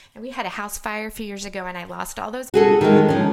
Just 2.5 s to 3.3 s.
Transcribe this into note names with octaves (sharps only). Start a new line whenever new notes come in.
F#4 G#4 A4
D#3 G#3
F3 C#4